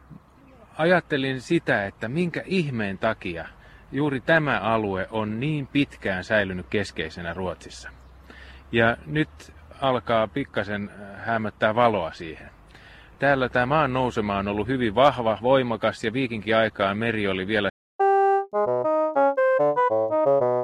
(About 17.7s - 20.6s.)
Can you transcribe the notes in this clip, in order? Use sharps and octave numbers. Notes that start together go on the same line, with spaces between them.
G4
G#3
B2
D#4
C#4
C5
D3
B4
A2
D#4
C#3
B2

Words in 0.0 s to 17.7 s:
Ajattelin sitä, että minkä ihmeen takia juuri tämä alue on niin pitkään säilynyt keskeisenä Ruotsissa. Ja nyt alkaa pikkasen äh, hämöttää valoa siihen. Täällä tämä maan nousema on ollut hyvin vahva, voimakas ja viikinkin aikaan meri oli vielä